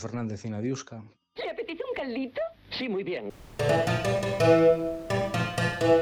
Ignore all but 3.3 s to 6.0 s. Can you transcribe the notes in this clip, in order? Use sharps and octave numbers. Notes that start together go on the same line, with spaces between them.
D3
E3
F3
G3
G3
E3
G3
F3
F3
E3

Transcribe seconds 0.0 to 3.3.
Fernández y Nadiuska ¿Le apetece un caldito? Sí, muy bien,